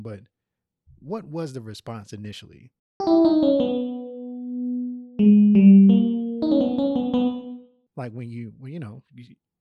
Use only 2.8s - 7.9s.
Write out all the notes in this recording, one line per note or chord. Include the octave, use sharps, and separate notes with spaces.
G4
E4
D#4
C#4
B3
G#3
G3
A#3
D#4
C#4
B3
C#4
B3
B3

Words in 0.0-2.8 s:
But what was the response initially?